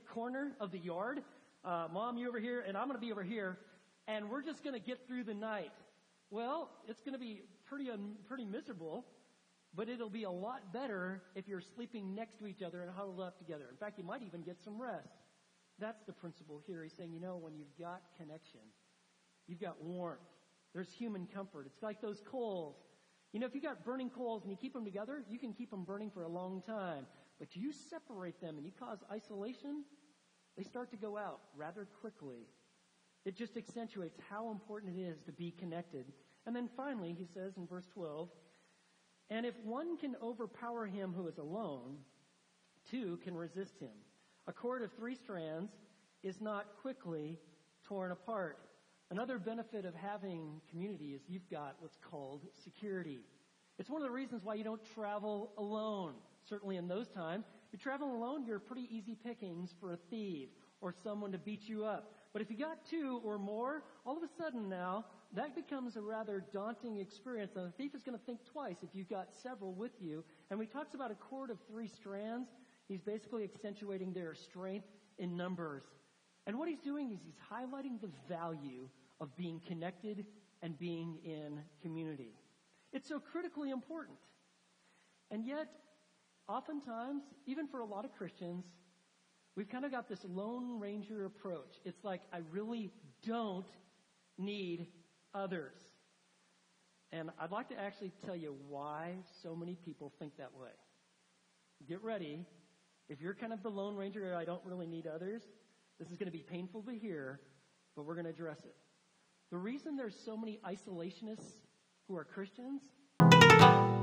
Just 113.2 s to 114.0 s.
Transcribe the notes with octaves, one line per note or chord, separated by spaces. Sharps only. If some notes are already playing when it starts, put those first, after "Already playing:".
Already playing: C3 E3 G#3 B3
B4
A#4
A4
A#2 G3 B3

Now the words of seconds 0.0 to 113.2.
corner of the yard. Uh, mom, you over here, and I'm to be over here, and we're just to get through the night. Well, it's to be pretty, un- pretty miserable, but it'll be a lot better if you're sleeping next to each other and huddled up together. In fact, you might even get some rest. That's the principle here. He's saying, you know, when you've got connection, you've got warmth, there's human comfort. It's like those coals. You know, if you got burning coals and you keep them together, you can keep them burning for a long time. But you separate them and you cause isolation, they start to go out rather quickly. It just accentuates how important it is to be connected. And then finally, he says in verse 12, and if one can overpower him who is alone, two can resist him. A cord of three strands is not quickly torn apart. Another benefit of having community is you've got what's called security. It's one of the reasons why you don't travel alone. Certainly in those times, if you're traveling alone, you're pretty easy pickings for a thief or someone to beat you up. But if you got two or more, all of a sudden now, that becomes a rather daunting experience. And the thief is going to think twice if you've got several with you. And when he talks about a cord of three strands, he's basically accentuating their strength in numbers. And what he's doing is he's highlighting the value of being connected and being in community. It's so critically important. And yet, oftentimes, even for a lot of Christians, we've kind of got this Lone Ranger approach. It's like, I really don't need others. And I'd like to actually tell you why so many people think that way. Get ready. If you're kind of the Lone Ranger, I don't really need others, this is going to be painful to hear, but we're going to address it. The reason there's so many isolationists who are Christians